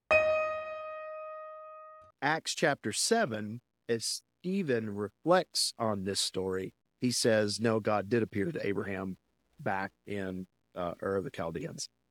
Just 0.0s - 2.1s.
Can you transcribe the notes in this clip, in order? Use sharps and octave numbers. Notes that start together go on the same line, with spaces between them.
D#5 D#7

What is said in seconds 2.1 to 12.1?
Acts chapter 7, as Stephen reflects on this story, he says, No, God did appear to Abraham back in uh, Ur of the Chaldeans.